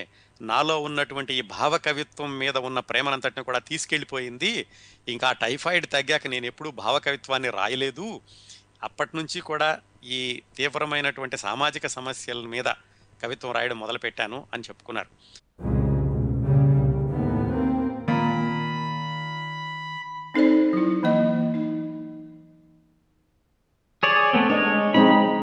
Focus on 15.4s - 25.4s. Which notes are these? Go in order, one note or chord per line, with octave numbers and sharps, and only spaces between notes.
C2 F2 A#2 C#3 G#3
A1 B2
A#2 C#3 G3
C2
D#2 A2 B3
A#3 C4
A#2 D#3 A#5 B5
C4 D#4 A4 C5 D5
F#3 E4
E3 A#3 D#5
D#4
G#4 C#5 D5
A3 B3 C4
G#3 D4 C#5 D#5
G#3 C4 D#4 B5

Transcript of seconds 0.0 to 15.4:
నాలో ఉన్నటువంటి ఈ భావ కవిత్వం మీద ఉన్న ప్రేమనంతటిని కూడా తీసుకెళ్ళిపోయింది. ఇంకా టైఫాయిడ్ తగ్గాక నేను ఎప్పుడూ భావ కవిత్వాన్ని రాయలేదు. అప్పటి నుంచి కూడా ఈ తీవ్రమైనటువంటి సామాజిక సమస్యల మీద కవిత్వం రాయడం మొదలుపెట్టాను అని చెప్పుకున్నారు.